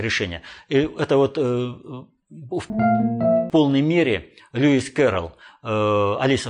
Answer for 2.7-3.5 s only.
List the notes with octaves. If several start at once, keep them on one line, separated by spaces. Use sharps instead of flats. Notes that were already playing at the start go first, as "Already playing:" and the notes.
Already playing: A3
A#2 F5
A#3
F3 E5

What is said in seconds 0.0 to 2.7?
решение. И это вот э, в